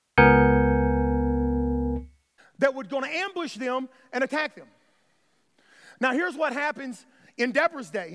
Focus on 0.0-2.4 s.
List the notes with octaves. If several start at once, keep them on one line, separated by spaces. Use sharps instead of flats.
C#2 B3 A#4 G#5 G6 C#7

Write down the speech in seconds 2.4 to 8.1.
that was going to ambush them and attack them. Now, here's what happens in Deborah's day.